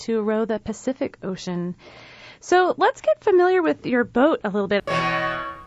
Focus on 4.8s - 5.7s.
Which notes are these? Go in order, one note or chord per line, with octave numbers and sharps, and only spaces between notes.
B2 E3 C#5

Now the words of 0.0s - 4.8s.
to row the Pacific Ocean. So, let's get familiar with your boat a little bit.